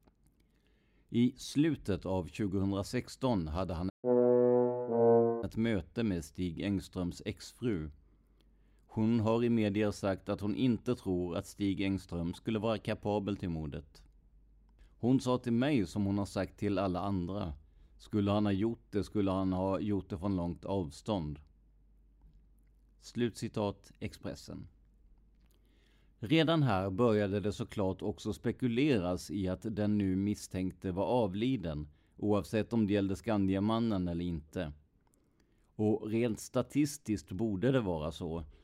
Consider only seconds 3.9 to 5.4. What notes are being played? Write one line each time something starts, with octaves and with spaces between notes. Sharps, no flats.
B2
A#2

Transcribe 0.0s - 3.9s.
I slutet av 2016 hade han